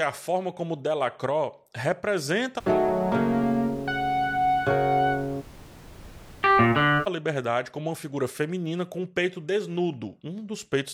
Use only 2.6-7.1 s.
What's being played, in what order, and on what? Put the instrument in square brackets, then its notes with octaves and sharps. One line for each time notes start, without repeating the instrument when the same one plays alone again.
[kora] D#3 A3 G#4 [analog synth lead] F#3
[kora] C#3 F#3 [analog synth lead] A#3
[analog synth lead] F#5
[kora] C#3 F#4 A#4
[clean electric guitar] G4
A#2
D3